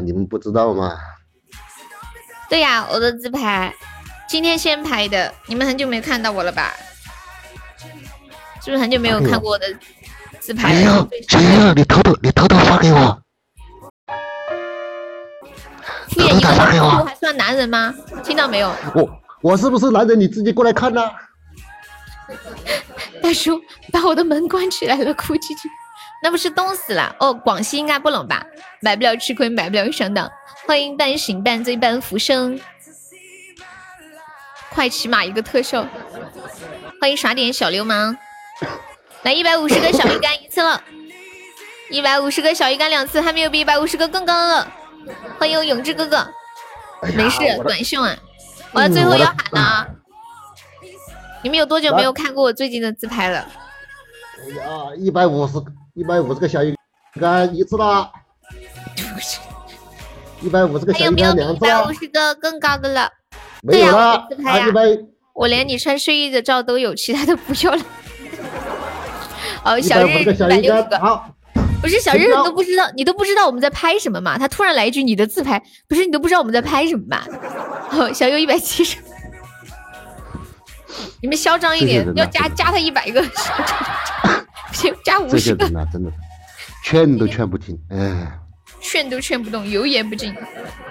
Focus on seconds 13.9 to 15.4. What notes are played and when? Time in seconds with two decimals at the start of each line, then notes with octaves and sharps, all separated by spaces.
14.09 D5 G#5 A#5 G#6
14.48 F4 D#5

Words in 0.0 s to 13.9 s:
你们不知道吗？对呀，我的自拍，今天先拍的。你们很久没看到我了吧？是不是很久没有看过我的自拍？小优，小优，你偷偷，你偷偷发给我。